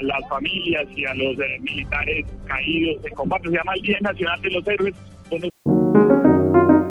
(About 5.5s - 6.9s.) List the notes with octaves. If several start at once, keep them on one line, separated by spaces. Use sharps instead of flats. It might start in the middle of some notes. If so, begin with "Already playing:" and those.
D#2 D#3 F#3
G#3
C#4
F#2 D#3 F#3 D#4
F4
D#4